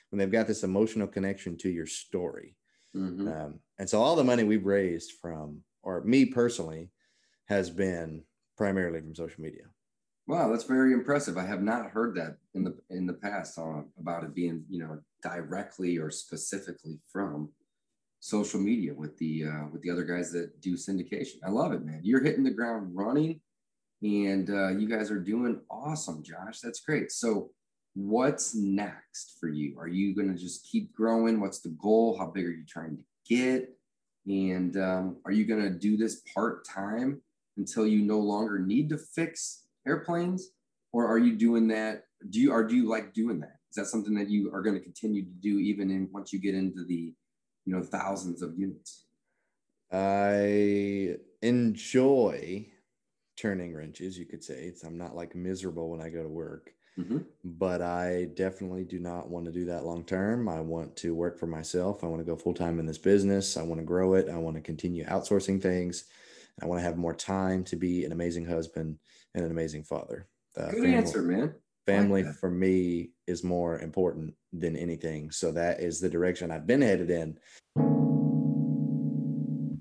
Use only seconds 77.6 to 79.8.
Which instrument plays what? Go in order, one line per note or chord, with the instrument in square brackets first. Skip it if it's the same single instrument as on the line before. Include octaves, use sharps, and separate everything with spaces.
[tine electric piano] D3 D#3 A3 B3 C#4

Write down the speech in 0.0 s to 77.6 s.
when they've got this emotional connection to your story. Mm-hmm. Um, and so all the money we've raised from, or me personally, has been primarily from social media. Wow, that's very impressive. I have not heard that in the in the past uh, about it being you know directly or specifically from social media with the uh, with the other guys that do syndication. I love it, man. You're hitting the ground running, and uh, you guys are doing awesome, Josh. That's great. So, what's next for you? Are you going to just keep growing? What's the goal? How big are you trying to get? And um, are you going to do this part time until you no longer need to fix airplanes, or are you doing that? Do you are do you like doing that? Is that something that you are going to continue to do even in once you get into the you know thousands of units? I enjoy turning wrenches, you could say. It's, I'm not like miserable when I go to work. Mm-hmm. But I definitely do not want to do that long term. I want to work for myself. I want to go full time in this business. I want to grow it. I want to continue outsourcing things. I want to have more time to be an amazing husband and an amazing father. Uh, Good family, answer, man. Family like for me is more important than anything. So that is the direction I've been headed in